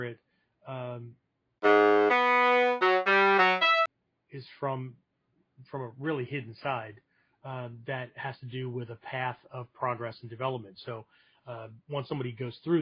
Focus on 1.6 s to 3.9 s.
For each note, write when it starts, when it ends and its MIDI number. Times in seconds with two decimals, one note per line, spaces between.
1.64 2.09 44
2.10 2.73 59
2.81 2.98 54
3.07 3.34 55
3.39 3.55 54
3.62 3.82 76